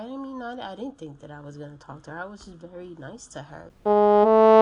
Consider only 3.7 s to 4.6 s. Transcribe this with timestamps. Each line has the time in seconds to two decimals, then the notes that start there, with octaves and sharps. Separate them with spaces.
3.86 G#3
4.25 A3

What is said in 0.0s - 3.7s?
I mean, I, I didn't think that I was gonna talk to her. I was just very nice to her.